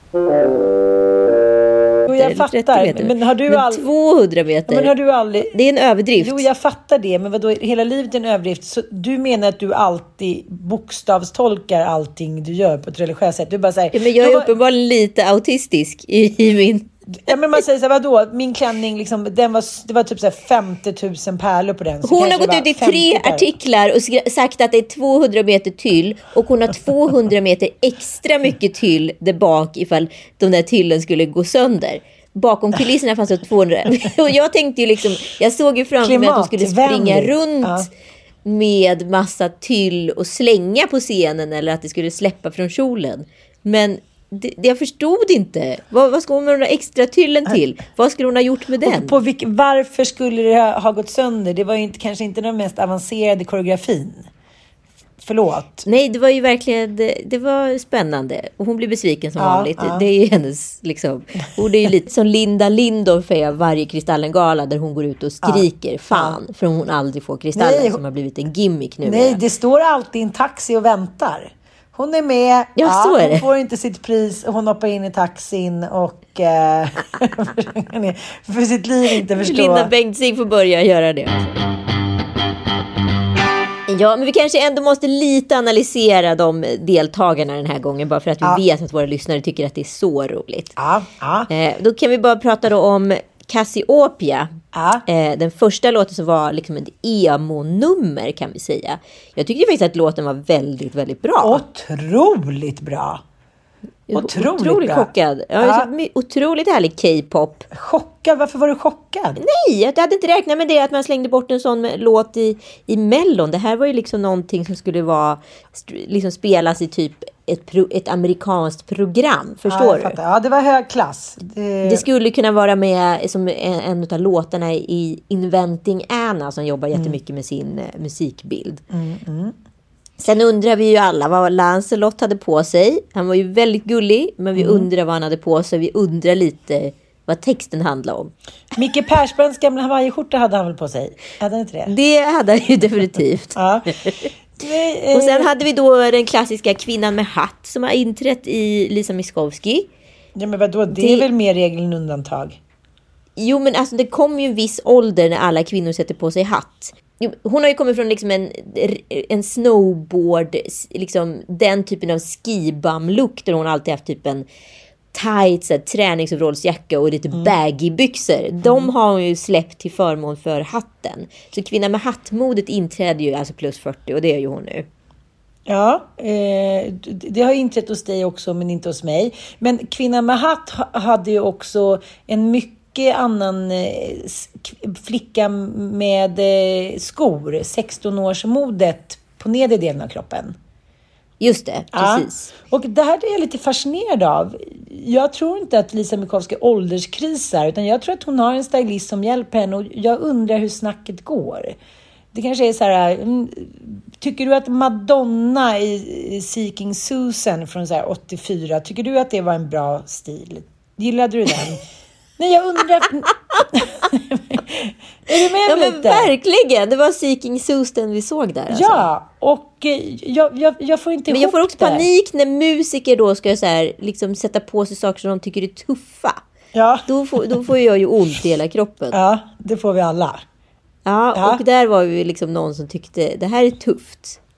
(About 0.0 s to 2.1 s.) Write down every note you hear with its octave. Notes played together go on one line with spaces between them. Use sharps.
F3
D3
C3
G2
A#2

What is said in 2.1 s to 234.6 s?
Jo, jag eller 30 fattar. meter. Men har du all- 200 meter, Men har du aldrig... det är en överdrift. Jo, jag fattar det, men vadå, hela livet är en överdrift. Så du menar att du alltid bokstavstolkar allting du gör på ett religiöst sätt? Du bara säger... Ja, men jag är uppenbarligen lite autistisk i, i min... Ja, men man säger så här, vadå, min klänning, liksom, den var, det var typ så här 50 000 pärlor på den. Hon har gått ut i 50 tre pärlor. artiklar och sagt att det är 200 meter tyll och hon har 200 meter extra mycket tyll där bak ifall de där tyllen skulle gå sönder. Bakom kulisserna fanns det 200. Och jag tänkte ju liksom, jag såg ju framför mig att hon skulle springa runt Ja. med massa tyll och slänga på scenen eller att det skulle släppa från kjolen. Men det, jag förstod inte. Vad, vad ska hon med den där extra tyllen till? Vad skulle hon ha gjort med den? Och på vilk, varför skulle det ha, ha gått sönder? Det var ju inte, kanske inte den mest avancerade koreografin. Förlåt. Nej, det var ju verkligen, det, det var spännande. Och hon blir besviken som Ja, vanligt. ja. Det är ju hennes, liksom. Hon är ju lite som Linda Lindorff är varje Kristallengala där hon går ut och skriker fan. För hon aldrig får Kristallen Nej, som har blivit en gimmick nu. Nej, det står alltid en taxi och väntar. Hon är med. Ja, så är hon det. får inte sitt pris. Hon hoppar in i taxin och eh, för sitt liv inte förstå. Linda Bengtzing får börja göra det. Ja, men vi kanske ändå måste lite analysera de deltagarna den här gången. Bara för att vi Ja. vet att våra lyssnare tycker att det är så roligt. Ja, ja, Eh, då kan vi bara prata om Cassiopeia. ja. Eh, den första låten som var liksom ett emo-nummer kan vi säga. Jag tyckte faktiskt att låten var väldigt, väldigt bra. Otroligt bra. Otroligt, otroligt bra. chockad. Ja, Ja. Otroligt härlig K-pop. Chockad? Varför var du chockad? Nej, jag hade inte räknat med det att man slängde bort en sån låt i, i Mellon. Det här var ju liksom någonting som skulle vara, liksom spelas i typ ett, pro, ett amerikanskt program. ja, Förstår jag du? Ja, det var hög klass. Det... Det skulle kunna vara med som en, en av låtarna i Inventing Anna som jobbar jättemycket med sin eh, musikbild. Sen undrar vi ju alla vad Lancelot hade på sig. Han var ju väldigt gullig, men vi undrar vad han hade på sig. Vi undrar lite vad texten handlar om. Micke Persbrandts gamla hawaiiskjorta hade han väl på sig? Hade han inte det? Det hade han ju definitivt. Ja. Eh, Och sen hade vi då den klassiska kvinnan med hatt som har inträtt i Lisa Miskovsky. ja, men vadå? Det, det- är väl mer regel än undantag? Jo, men alltså det kommer ju en viss ålder när alla kvinnor sätter på sig hatt. Hon har ju kommit från liksom en, en snowboard, liksom den typen av skibum-look där hon alltid haft typ en tight så här, träningsoverallsjacka och lite baggy byxor. De har hon ju släppt till förmån för hatten. Så kvinnan med hattmodet inträder ju alltså plus 40 och det är ju hon nu. Ja, eh, det har inträtt hos dig också, men inte hos mig. Men kvinnan med hatt ha- hade ju också en mycket annan eh, flicka med eh, skor, 16-årsmodet på nedre delen av kroppen. Just det, Ja. precis. Och det här är jag lite fascinerad av. Jag tror inte att Lisa Mikowski ålderskrisar, utan jag tror att hon har en stylist som hjälper henne och jag undrar hur snacket går. Det kanske är så här, mm, tycker du att Madonna i Seeking Susan från så här 84, tycker du att det var en bra stil? Gillade du den? Nej, jag undrar... är du med Ja men lite? verkligen, det var Seeking Susan vi såg där. Alltså. Ja, och eh, jag, jag, jag får inte Men jag får också det. panik när musiker då ska så här, liksom sätta på sig saker som de tycker är tuffa. Ja. Då får, då får jag ju ont i hela kroppen. Ja, Ja, det får vi alla. Ja. och där var ju liksom någon som tyckte det här är tufft.